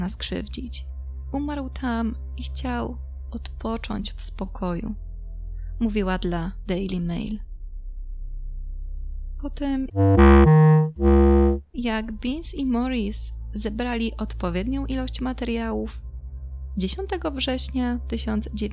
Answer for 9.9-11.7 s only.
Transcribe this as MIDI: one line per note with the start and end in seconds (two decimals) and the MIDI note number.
9.93 10.15 43
10.17 10.42 37
10.46 10.85 51
10.98 11.53 37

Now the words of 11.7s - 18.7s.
jak Beans i Morris zebrali odpowiednią ilość materiałów, 10 września